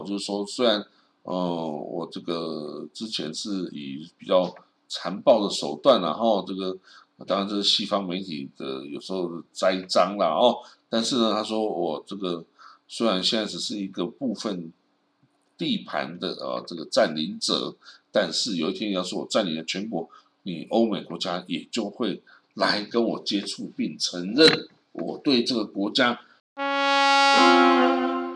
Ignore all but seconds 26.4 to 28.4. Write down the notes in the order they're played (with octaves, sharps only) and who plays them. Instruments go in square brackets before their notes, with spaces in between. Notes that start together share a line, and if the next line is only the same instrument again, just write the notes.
[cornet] C#4
[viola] C4 F4